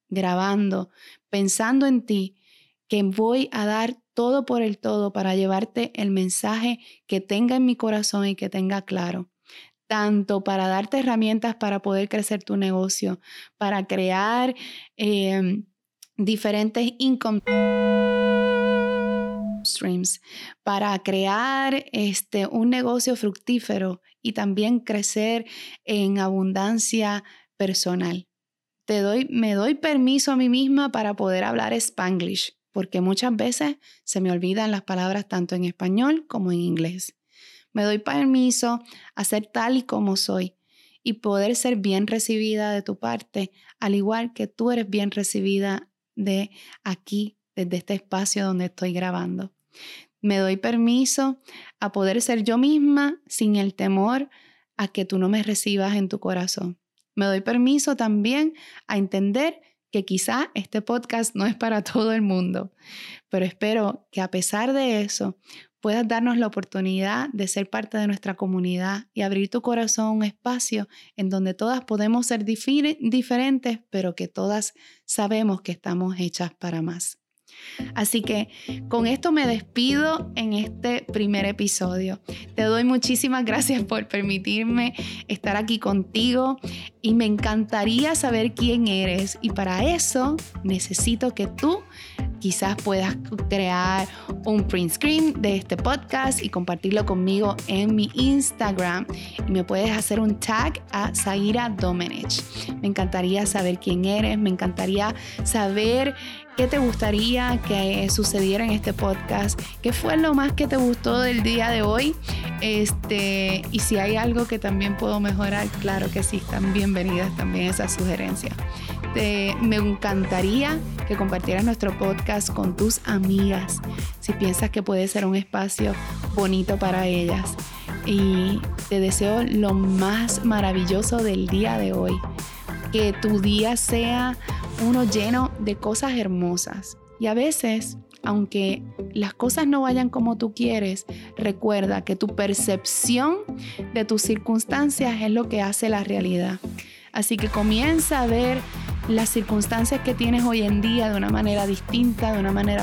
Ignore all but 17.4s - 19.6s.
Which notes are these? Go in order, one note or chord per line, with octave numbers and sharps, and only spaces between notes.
G#3 B4 E5